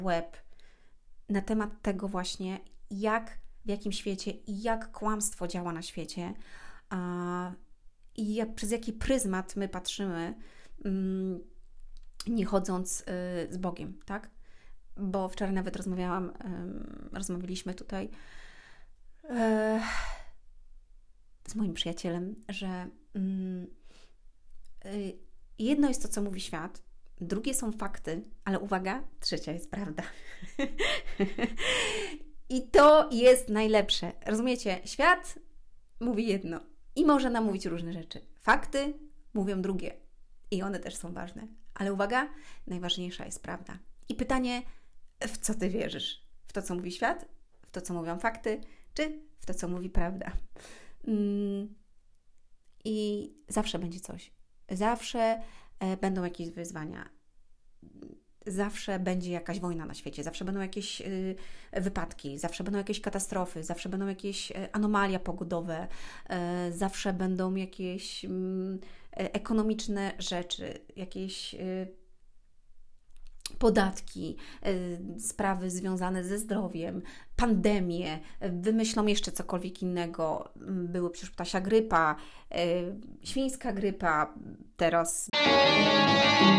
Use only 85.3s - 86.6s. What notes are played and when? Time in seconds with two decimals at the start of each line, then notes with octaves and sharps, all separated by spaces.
85.35 D4
85.46 D#2 C#4
85.66 D4
85.76 D#3 G#3
85.87 C#4
86.07 A1 C#4
86.22 D4
86.37 E3 G3 C#4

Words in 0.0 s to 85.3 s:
łeb na temat tego właśnie, jak, w jakim świecie i jak kłamstwo działa na świecie a, i jak, przez jaki pryzmat my patrzymy, mm, nie chodząc y, z Bogiem, tak? Bo wczoraj nawet rozmawiałam, y, rozmawialiśmy tutaj. Y, z moim przyjacielem, że mm, y, jedno jest to, co mówi świat, drugie są fakty, ale uwaga, trzecia jest prawda. I to jest najlepsze. Rozumiecie? Świat mówi jedno i może nam mówić różne rzeczy. Fakty mówią drugie. I one też są ważne. Ale uwaga, najważniejsza jest prawda. I pytanie, w co ty wierzysz? W to, co mówi świat? W to, co mówią fakty? Czy w to, co mówi prawda? Mm. I zawsze będzie coś. Zawsze e, będą jakieś wyzwania. Zawsze będzie jakaś wojna na świecie, zawsze będą jakieś y, wypadki, zawsze będą jakieś katastrofy, zawsze będą jakieś y, anomalia pogodowe, y, zawsze będą jakieś mm, e, ekonomiczne rzeczy, jakieś podatki, sprawy związane ze zdrowiem, pandemie, wymyślą jeszcze cokolwiek innego. Były przecież ptasia grypa, świńska grypa, teraz